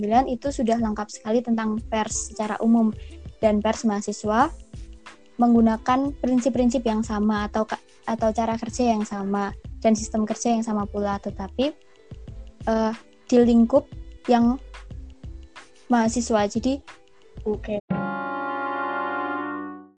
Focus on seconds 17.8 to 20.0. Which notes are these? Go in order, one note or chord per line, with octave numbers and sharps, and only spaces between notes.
G2 D3 F3 G3 C#4 D4 F4 F#4